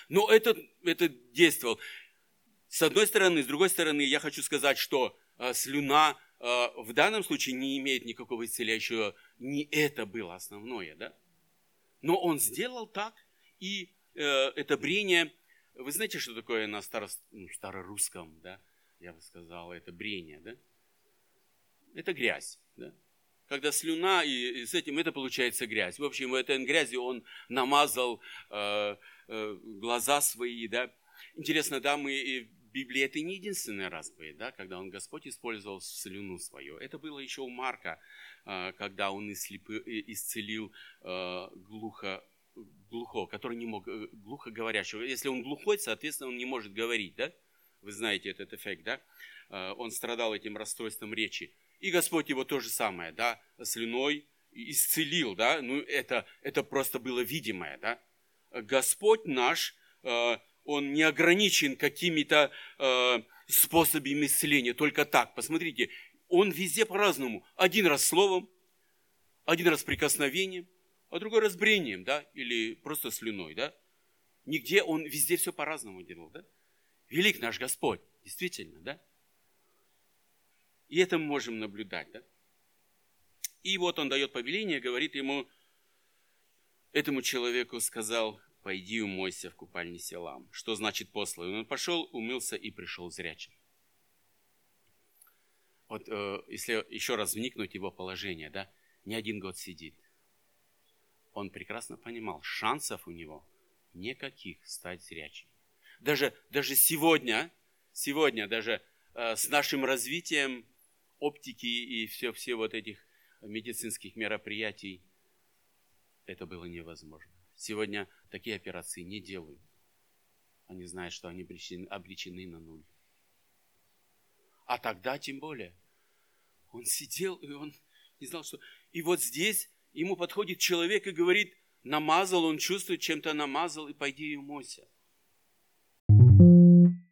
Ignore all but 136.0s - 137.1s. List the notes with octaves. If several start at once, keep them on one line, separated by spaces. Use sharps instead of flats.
G#2
B2
G2
F3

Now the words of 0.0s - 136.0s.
но это, это действовал. С одной стороны, с другой стороны, я хочу сказать, что э, слюна э, в данном случае не имеет никакого исцеляющего не это было основное, да? Но он сделал так, и э, это брение, вы знаете, что такое на старо, ну, старорусском, да? Я бы сказал, это брение, да? Это грязь, да? Когда слюна, и, и с этим это получается грязь. В общем, в этой грязи он намазал э, э, глаза свои, да? Интересно, да, мы Библии это не единственный раз был, да, когда он Господь использовал слюну свою. Это было еще у Марка, когда он исцелил а, глухо, глухого, который не мог, э, глухо говорящего. Если он глухой, соответственно, он не может говорить, да? Вы знаете этот эффект, да? А, он страдал этим расстройством речи. И Господь его то же самое, да, слюной исцелил, да? Ну, это, это просто было видимое, да? Господь наш, он не ограничен какими-то э, способами исцеления, только так. Посмотрите, он везде по-разному. Один раз словом, один раз прикосновением, а другой раз брением, да, или просто слюной, да. Нигде он везде все по-разному делал, да. Велик наш Господь, действительно, да. И это мы можем наблюдать, да. И вот он дает повеление, говорит ему, этому человеку сказал, пойди умойся в купальне Селам. Что значит послан? Он пошел, умылся и пришел зрячим. Вот э, если еще раз вникнуть в его положение, да, не один год сидит. Он прекрасно понимал, шансов у него никаких стать зрячим. Даже, даже сегодня, сегодня даже э, с нашим развитием оптики и все, все вот этих медицинских мероприятий, это было невозможно. Сегодня такие операции не делают. Они знают, что они обречены, обречены на нуль. А тогда тем более. Он сидел, и он не знал, что... И вот здесь ему подходит человек и говорит, намазал, он чувствует, чем-то намазал, и пойди и умойся.